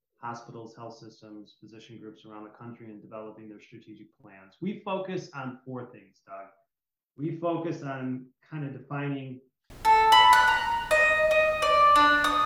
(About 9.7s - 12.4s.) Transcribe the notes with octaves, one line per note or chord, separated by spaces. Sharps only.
A4
B5
F#6
A#5
D#5
D#5
D5
D4
D#6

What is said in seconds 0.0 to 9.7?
hospitals, health systems, physician groups around the country in developing their strategic plans. We focus on four things, Doug. We focus on kind of defining